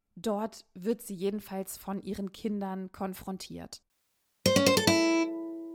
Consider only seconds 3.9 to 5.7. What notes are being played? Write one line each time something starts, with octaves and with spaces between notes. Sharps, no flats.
C5
C#4
C5
A4
E4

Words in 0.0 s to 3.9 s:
Dort wird sie jedenfalls von ihren Kindern konfrontiert.